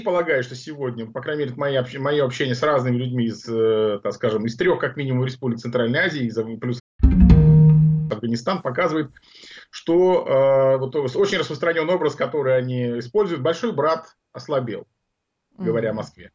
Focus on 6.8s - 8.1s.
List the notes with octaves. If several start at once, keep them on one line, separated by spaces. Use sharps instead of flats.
C4
F#3
A#3
D#3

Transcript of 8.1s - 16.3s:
Афганистан, показывает, что э, вот, очень распространенный образ, который они используют, большой брат ослабел, говоря о Москве.